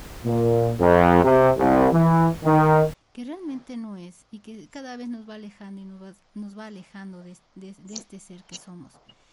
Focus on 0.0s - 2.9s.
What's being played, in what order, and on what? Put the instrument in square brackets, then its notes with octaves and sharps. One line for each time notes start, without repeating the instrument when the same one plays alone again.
[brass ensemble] A#2
F2
C3
C2
E3
D#3